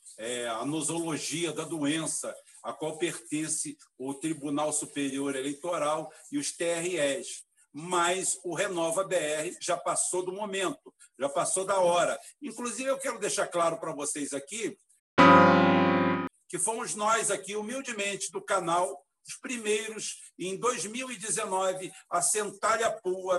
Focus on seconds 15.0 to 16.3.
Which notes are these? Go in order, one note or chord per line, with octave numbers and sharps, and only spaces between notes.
G2 F3 C4 C#4 B5 D#6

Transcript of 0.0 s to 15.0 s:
é, a nosologia da doença, a qual pertence o Tribunal Superior Eleitoral e os TREs. Mas o Renova BR já passou do momento, já passou da hora. Inclusive, eu quero deixar claro para vocês aqui